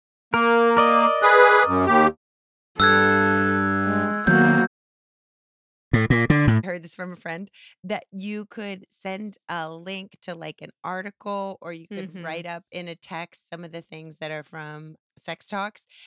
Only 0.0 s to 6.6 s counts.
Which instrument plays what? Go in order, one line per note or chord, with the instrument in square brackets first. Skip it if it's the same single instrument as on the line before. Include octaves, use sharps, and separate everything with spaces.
[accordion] A#3 [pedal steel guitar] A#4
[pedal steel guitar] A#4 D5 D#5
[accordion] G#4 B4
F#2
D#2 G4
[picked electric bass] G2 [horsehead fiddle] A4 [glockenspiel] E6 F#6 G#6
[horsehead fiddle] G#3
[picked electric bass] D#3 F#3 B3 [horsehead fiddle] A#3 F#4 [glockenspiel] G6
[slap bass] A2
A#2
D3
A2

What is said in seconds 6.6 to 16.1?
heard this from a friend that you could send a link to like an article or you could Mhm. write up in a text some of the things that are from sex talks.